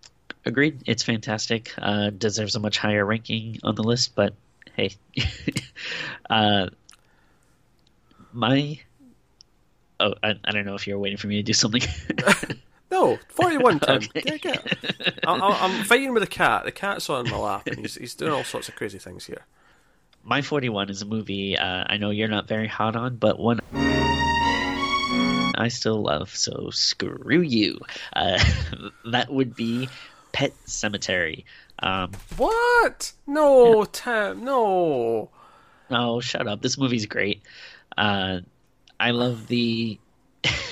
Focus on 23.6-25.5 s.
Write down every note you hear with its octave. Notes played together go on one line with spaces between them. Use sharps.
D#2 C#3 G#3 C#4 A#5
B2 A#3 C#4 B5
C#6
C#3 F#3 B3 C#6